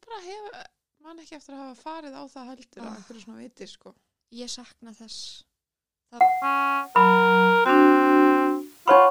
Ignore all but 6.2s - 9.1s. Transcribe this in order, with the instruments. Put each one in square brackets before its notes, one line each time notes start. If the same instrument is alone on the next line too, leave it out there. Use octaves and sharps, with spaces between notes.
[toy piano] F#5
[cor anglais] C#4
[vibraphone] F#3 [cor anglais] A#4 [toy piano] B5
[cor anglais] C4 [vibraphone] D4 F#4
[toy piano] D#4 C#5 B5 [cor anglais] F4 [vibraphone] F#5 C#6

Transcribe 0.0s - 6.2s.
bara hef, man ekki eftir að hafa farið á það heldur Ah. að svona veitir, sko. ég sakna þess. Það